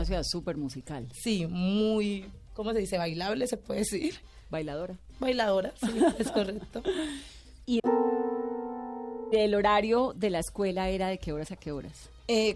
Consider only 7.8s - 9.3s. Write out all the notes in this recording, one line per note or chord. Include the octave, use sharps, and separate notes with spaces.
B3 C4 A4 A#4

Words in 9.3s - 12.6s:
del horario de la escuela era de qué horas a qué horas? Eh,